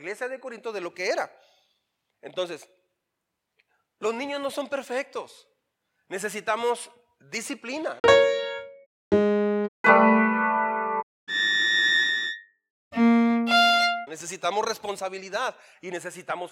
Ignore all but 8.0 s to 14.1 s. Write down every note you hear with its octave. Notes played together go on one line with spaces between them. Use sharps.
A#4 C#5
G#3
G3 A3 B4
A6 A#6
A#3
F5